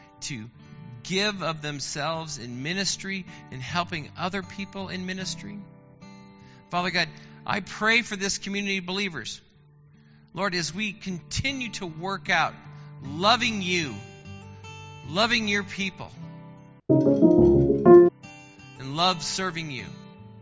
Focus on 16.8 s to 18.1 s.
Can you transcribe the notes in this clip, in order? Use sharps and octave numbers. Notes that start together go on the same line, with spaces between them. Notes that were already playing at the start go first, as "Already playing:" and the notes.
C#3 D#4
G#3 C#4
F3 D#4
C#2
C#3
G#3
F3 F4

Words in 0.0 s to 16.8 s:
to give of themselves in ministry and helping other people in ministry. Father God, I pray for this community of believers. Lord, as we continue to work out loving you, loving your people,